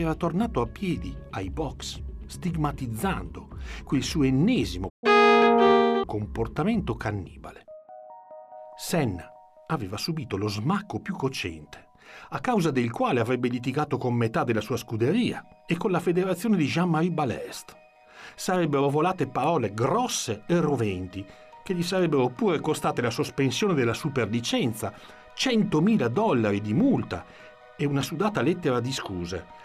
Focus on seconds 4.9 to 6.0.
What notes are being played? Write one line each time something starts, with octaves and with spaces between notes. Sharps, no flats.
A#3 G#4
G4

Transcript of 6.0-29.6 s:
comportamento cannibale. Senna aveva subito lo smacco più cocente a causa del quale avrebbe litigato con metà della sua scuderia e con la federazione di Jean-Marie Balest. Sarebbero volate parole grosse e roventi che gli sarebbero pure costate la sospensione della superlicenza, 100.000 dollari di multa e una sudata lettera di scuse,